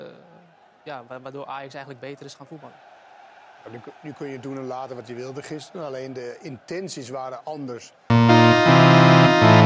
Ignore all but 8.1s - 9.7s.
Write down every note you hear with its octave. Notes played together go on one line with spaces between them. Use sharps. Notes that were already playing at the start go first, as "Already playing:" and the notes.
Already playing: A#2
D#4 F4
C3 E3
A2 E3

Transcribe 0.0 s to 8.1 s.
ja, wa- waardoor Ajax eigenlijk beter is gaan voetballen. Nu, nu kun je doen en laten wat je wilde gisteren. Alleen de intenties waren anders.